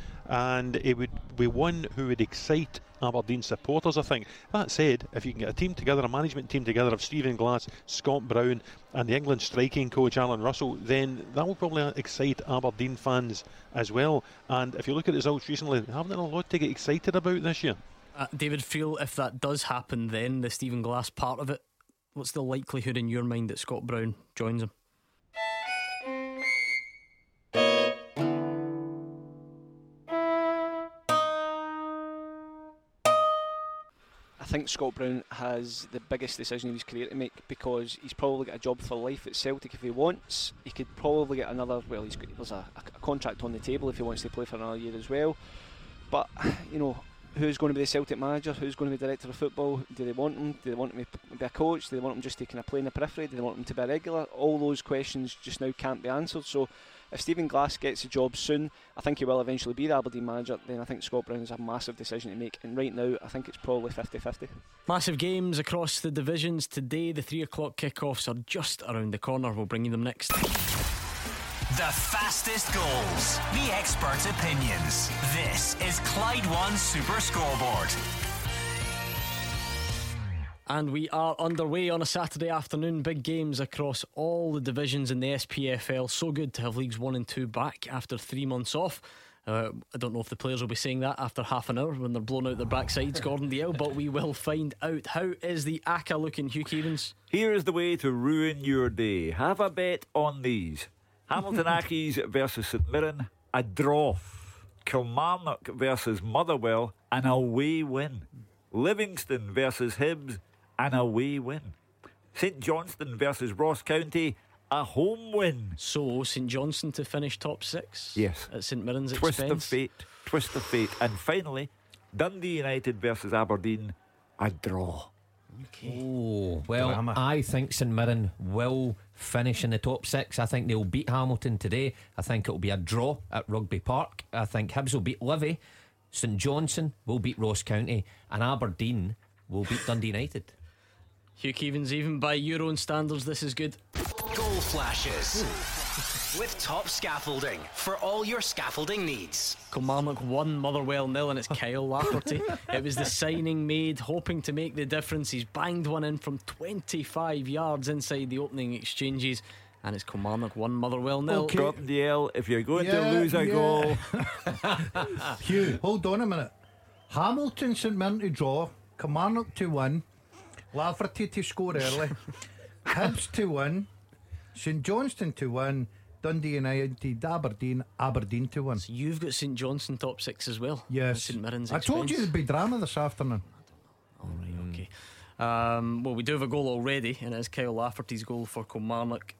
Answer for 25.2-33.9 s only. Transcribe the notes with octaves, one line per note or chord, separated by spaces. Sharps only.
E5 A5
F#5 D#7
C4
C7 C#7
B2 A#3 E4 C#5 D#5
D3 E3 B3
E4
D#4
D#5